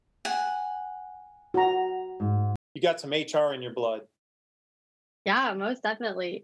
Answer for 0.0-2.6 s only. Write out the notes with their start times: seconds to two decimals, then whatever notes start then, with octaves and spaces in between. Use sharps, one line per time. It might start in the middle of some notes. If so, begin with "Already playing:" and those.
0.25 F#5 G#5
1.54 F#4 A#5
2.20 G#2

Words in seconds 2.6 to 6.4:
you got some HR in your blood. Yeah, most definitely.